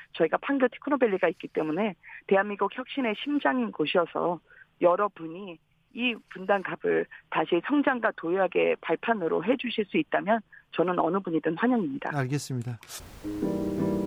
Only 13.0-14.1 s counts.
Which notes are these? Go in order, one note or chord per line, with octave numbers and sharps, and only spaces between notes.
G#2
E3 G3 A#3
G#2
E3 G3 A#3